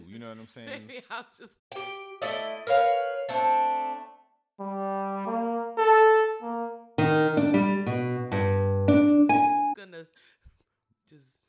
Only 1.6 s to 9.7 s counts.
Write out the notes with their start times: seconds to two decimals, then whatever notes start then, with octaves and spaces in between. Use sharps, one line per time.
1.72 G4 G5
2.22 A3 E4 D5 D#5
2.67 A#4 B4 C#5 F5
3.29 A3 C4 D4
4.60 G3
5.27 A#3
5.78 A4
6.42 A#3
6.98 D#3
7.37 D4
7.54 G3
7.86 B2
8.32 G2
8.88 D4
9.29 G#5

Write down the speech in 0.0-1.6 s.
you know what i'm saying Maybe I'm just